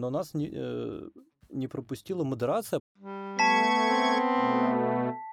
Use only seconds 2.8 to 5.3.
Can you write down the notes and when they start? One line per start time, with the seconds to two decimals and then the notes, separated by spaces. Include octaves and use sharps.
2.98 G3
3.39 A3 B3 A5 C#6 G#6 B6
3.88 C4
4.35 B2 A3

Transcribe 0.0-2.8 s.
но нас не, э, не пропустила модерация,